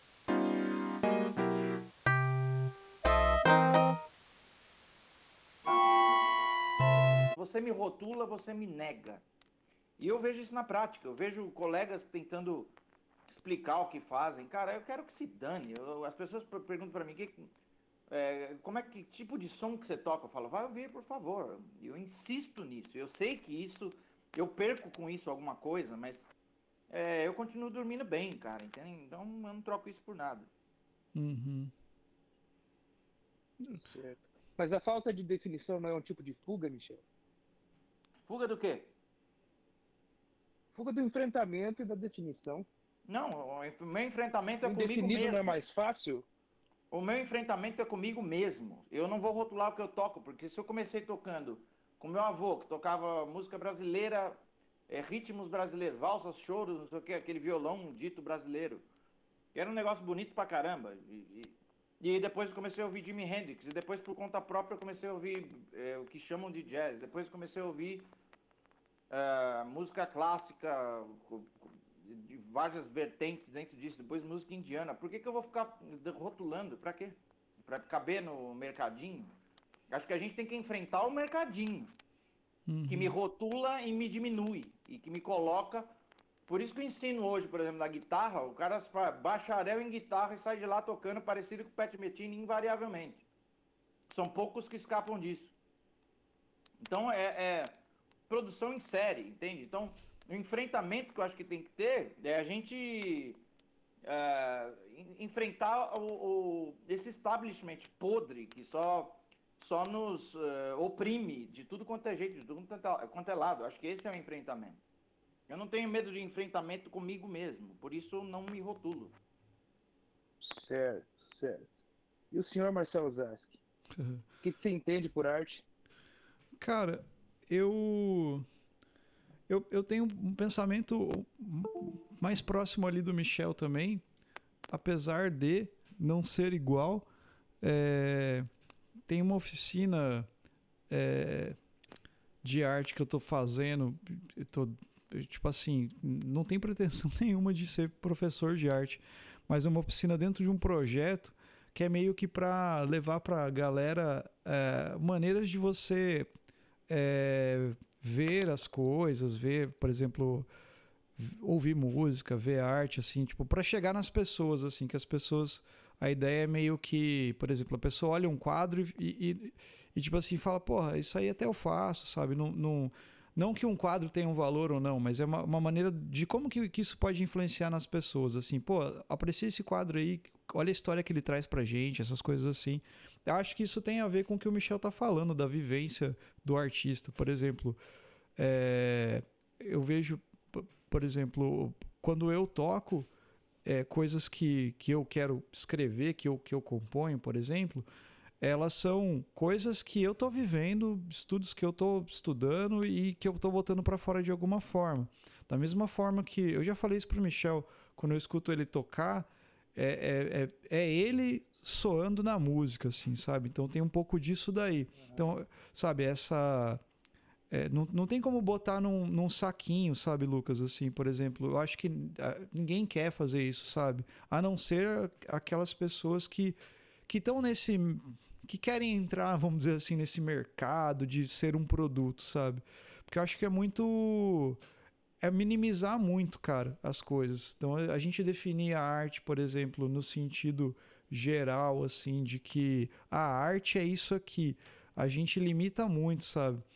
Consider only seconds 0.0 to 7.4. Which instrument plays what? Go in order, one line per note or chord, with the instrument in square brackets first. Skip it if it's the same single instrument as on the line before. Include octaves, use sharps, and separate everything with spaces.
[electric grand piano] G3 B3 C#4 D#4 F4
G3 G#3 A#3 F#4 D#5 G#5
B2 F#3 E4 G4 A#4
[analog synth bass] C3 [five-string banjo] G4
[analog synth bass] B1 [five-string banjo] F3 F4 A4 [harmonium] D#5 E5
[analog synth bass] E3 [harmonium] C4 [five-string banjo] D#4 A#4 C5
[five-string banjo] A#4 D#5 A#5
[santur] F4 E5 G5 [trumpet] B5 [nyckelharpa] C#6
[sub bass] C3 [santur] C5 A5 [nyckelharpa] E5